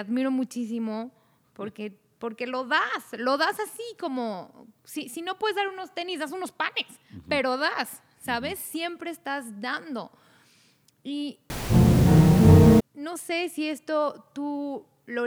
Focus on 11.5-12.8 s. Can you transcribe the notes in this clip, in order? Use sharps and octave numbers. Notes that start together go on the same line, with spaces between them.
F#1 D2 B2 D3 F3
A#2 D#3 E3 F#3
B1 F#2 A#2 D#3 A3 A#3